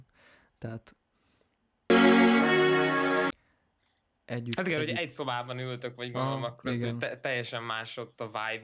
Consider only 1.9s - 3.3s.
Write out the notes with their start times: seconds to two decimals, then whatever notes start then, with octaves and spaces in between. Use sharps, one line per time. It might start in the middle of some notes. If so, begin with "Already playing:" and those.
Already playing: F#3 A#3 C#4
2.42 D#3 F#3 C#4 F#4